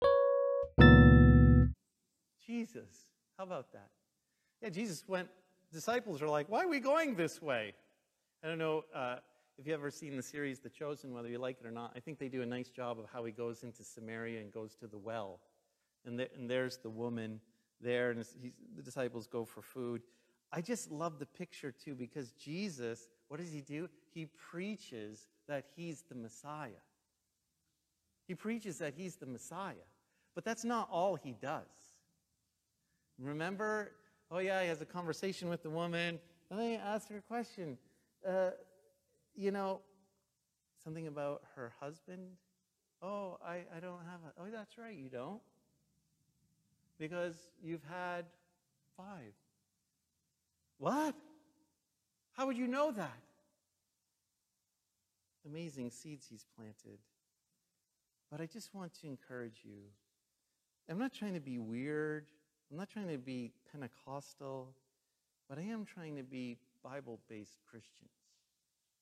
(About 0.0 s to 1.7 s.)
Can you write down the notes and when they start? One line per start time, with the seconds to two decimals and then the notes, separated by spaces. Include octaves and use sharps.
0.02 B4 C#5
0.78 C#2 A#2 D#3 B3 E6 A6